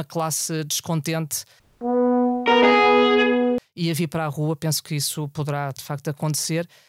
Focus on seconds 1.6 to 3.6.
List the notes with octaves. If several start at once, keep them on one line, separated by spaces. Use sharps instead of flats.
B3
B3 A#4
G#4
B3
B3